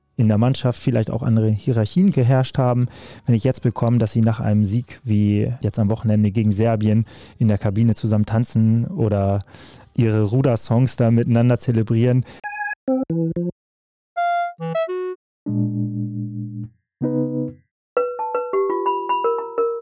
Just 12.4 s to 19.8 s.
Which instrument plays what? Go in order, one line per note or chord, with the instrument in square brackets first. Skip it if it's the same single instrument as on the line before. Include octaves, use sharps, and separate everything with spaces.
[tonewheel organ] G#5
C4
E3
F3
[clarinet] F5
E3
E5
F#4
[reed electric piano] A#2 G#3 D4
C#3 B3 D#4 B4
[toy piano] B4
A5
B4
G4
F4
B5
B5
A#4
A#5
A#4